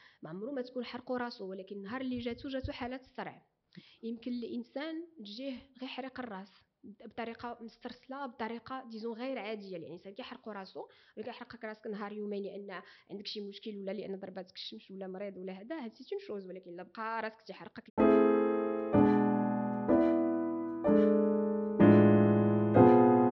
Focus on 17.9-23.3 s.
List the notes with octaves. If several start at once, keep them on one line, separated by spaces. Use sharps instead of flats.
A3 C4 E4 G#4
B2 G#3 D4 G#4 D5
B3 E4 B4 D5
G#3 D4 A4 D5
A2 E3 G#3 D4 F4
B2 B3 F4 G#4 C5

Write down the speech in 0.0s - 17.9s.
ما عمرو ما تكون حرقو راسو ولكن النهار اللي جاتو جاتو حاله الصرع يمكن الإنسان تجيه غير حريق الراس. بطريقة مسترسلة بطريقة disons غير عادية. يعني الانسان كيحرقو راسو ولا كيحرقك راسك نهار يومين لأن عندك شي مشكل ولا لأن ضرباتك الشمس ولا مريض ولا هذا هاد c'est une chose. ولكن إلا بقى راسك تيحرقك